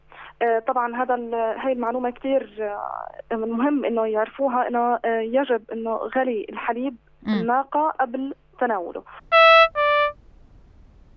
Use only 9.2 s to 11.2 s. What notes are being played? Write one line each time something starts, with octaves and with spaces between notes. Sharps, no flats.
E5
D5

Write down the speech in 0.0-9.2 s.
آه، طبعا هذا هاي المعلومة كثير آه، مهم إنه يعرفوها إنه يجب إنه غلي الحليب الناقة قبل تناوله.